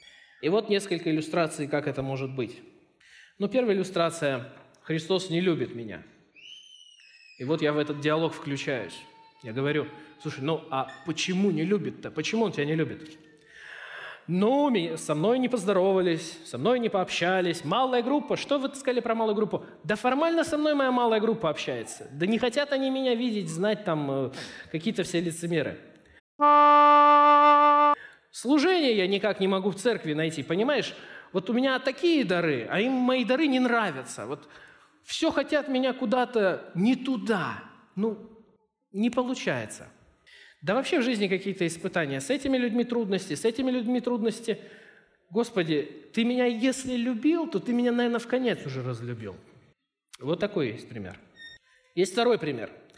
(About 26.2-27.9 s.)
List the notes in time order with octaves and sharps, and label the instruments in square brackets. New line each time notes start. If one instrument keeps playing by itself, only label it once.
[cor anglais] D4